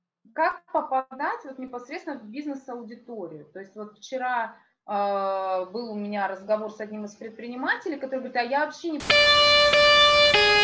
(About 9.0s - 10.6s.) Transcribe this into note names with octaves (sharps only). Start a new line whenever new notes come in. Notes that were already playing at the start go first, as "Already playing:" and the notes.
D5
D5
G#4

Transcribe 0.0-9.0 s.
Как попадать вот непосредственно в бизнес-аудиторию? То есть вот вчера э, был у меня разговор с одним из предпринимателей, который говорит, а я вообще не